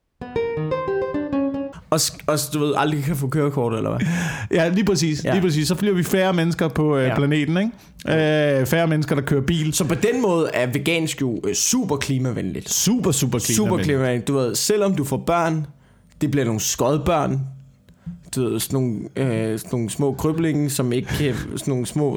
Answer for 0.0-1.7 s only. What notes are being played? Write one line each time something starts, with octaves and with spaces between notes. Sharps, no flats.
B3
A#4
D#3
C5
G4
C5
D4
C#4
C#4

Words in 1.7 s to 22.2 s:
og, sk- og du ved, aldrig kan få kørekort eller hvad. ja lige præcis. Ja. Lige præcis. Så bliver vi færre mennesker på øh, ja. Planeten, ikke? Øh, færre mennesker, der kører bil. Så på den måde er vegansk jo øh, super klimavenligt. Super, super klima. Super klimavenligt. Du ved, selvom du får børn, det bliver nogle skodbørn, du ved, sådan nogle, øh, sådan nogle små kryblinge, som ikke kan, sådan nogle små,